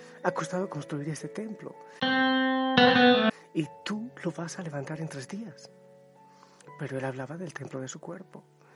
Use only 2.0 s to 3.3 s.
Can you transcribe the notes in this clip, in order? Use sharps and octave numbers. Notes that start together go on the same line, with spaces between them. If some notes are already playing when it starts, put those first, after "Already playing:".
C4
B3
C4
B3
A3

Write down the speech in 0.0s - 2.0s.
ha costado construir este templo